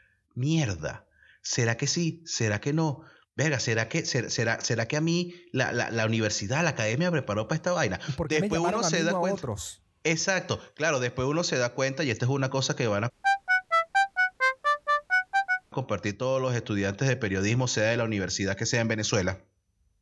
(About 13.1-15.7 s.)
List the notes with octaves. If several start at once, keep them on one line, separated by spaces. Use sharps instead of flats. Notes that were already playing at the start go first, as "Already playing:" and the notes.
G5
F#5
E5
G5
F#5
C5
D5
D5
F#5
G5
F#5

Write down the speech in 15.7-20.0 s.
compartir todos los estudiantes de periodismo, sea de la universidad que sea en Venezuela,